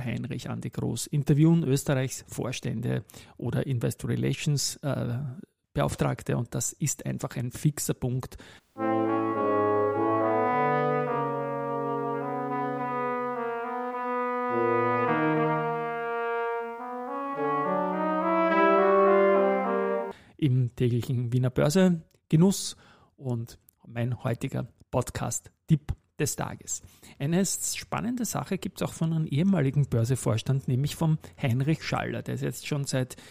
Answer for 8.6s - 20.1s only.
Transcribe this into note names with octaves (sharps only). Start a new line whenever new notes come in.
A2 C4
C#4
G#2 C#4
A2 C#4
B3
D3
C#3 A#3
B3
B3
B3
A#3
B3
B3
A#2
D#3 A#3
A#3
B3
C#4
D3 C#4
F#3 D4
D#4
E4
G3 E4
F#4
F4
C4
A#3